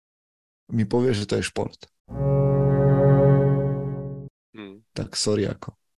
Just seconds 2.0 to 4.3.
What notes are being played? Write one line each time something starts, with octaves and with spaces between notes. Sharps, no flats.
B1 C#3